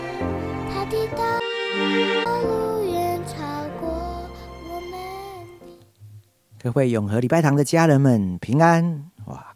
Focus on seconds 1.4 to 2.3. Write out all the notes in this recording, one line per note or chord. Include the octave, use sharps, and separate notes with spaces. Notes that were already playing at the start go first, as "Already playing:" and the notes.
Already playing: G4 A#4
G3 D4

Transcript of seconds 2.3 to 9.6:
路远超过我们的。各位永和礼拜堂的家人们平安哇！